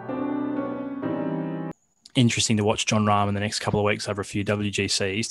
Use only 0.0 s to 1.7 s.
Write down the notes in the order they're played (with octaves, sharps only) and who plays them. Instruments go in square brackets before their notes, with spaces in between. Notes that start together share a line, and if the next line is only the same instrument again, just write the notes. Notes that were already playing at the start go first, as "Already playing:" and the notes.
Already playing: [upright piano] B2 F#3 A3 G4
[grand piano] C4 D4
B3 C#4
[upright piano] E3 G3 C4 D#4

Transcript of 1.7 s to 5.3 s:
interesting to watch Jon Rahm in the next couple of weeks over a few WGCs